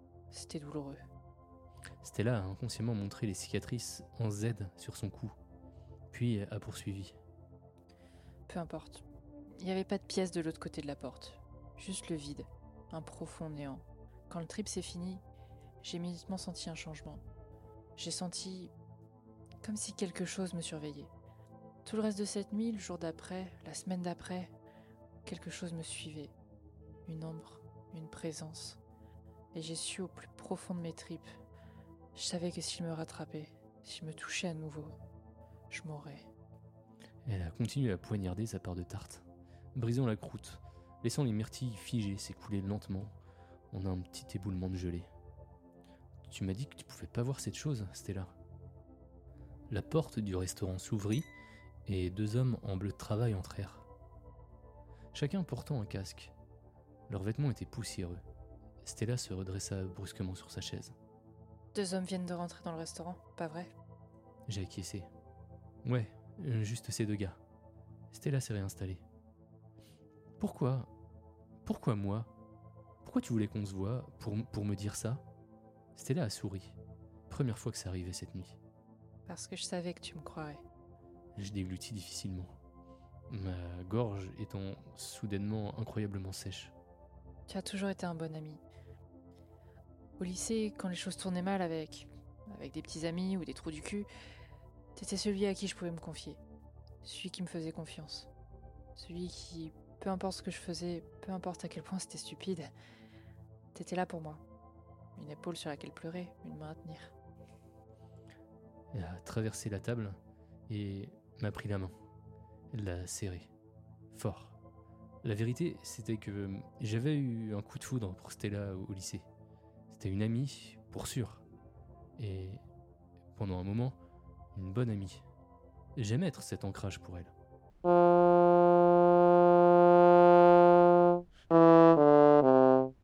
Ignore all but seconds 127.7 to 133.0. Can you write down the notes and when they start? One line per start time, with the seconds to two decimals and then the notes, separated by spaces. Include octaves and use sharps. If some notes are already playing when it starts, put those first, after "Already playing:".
127.86 F3
131.51 E3
131.97 D3
132.42 C3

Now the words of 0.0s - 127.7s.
C'était douloureux. Stella a inconsciemment montré les cicatrices en Z sur son cou, puis a poursuivi. Peu importe. Il n'y avait pas de pièce de l'autre côté de la porte. Juste le vide. Un profond néant. Quand le trip s'est fini, j'ai immédiatement senti un changement. J'ai senti comme si quelque chose me surveillait. Tout le reste de cette nuit, le jour d'après, la semaine d'après, quelque chose me suivait. Une ombre, une présence. Et j'ai su au plus profond de mes tripes. Je savais que s'il me rattrapait, s'il me touchait à nouveau, je mourrais. Elle a continué à poignarder sa part de tarte, brisant la croûte, laissant les myrtilles figées s'écouler lentement en un petit éboulement de gelée. Tu m'as dit que tu pouvais pas voir cette chose, Stella. La porte du restaurant s'ouvrit et deux hommes en bleu de travail entrèrent. Chacun portant un casque. Leurs vêtements étaient poussiéreux. Stella se redressa brusquement sur sa chaise. Deux hommes viennent de rentrer dans le restaurant, pas vrai? J'ai acquiescé. Ouais, euh, juste ces deux gars. Stella s'est réinstallée. Pourquoi Pourquoi moi? Pourquoi tu voulais qu'on se voie pour, pour me dire ça? Stella a souri. Première fois que ça arrivait cette nuit. Parce que je savais que tu me croirais. Je déglutis difficilement. Ma gorge étant soudainement incroyablement sèche. Tu as toujours été un bon ami. Au lycée, quand les choses tournaient mal avec, avec des petits amis ou des trous du cul, t'étais celui à qui je pouvais me confier. Celui qui me faisait confiance. Celui qui, peu importe ce que je faisais, peu importe à quel point c'était stupide, t'étais là pour moi. Une épaule sur laquelle pleurer, une main à tenir. Elle a traversé la table et m'a pris la main. L'a serrée. Fort. La vérité, c'était que j'avais eu un coup de foudre pour Stella au lycée. C'était une amie, pour sûr. Et pendant un moment, une bonne amie. J'aimais être cet ancrage pour elle.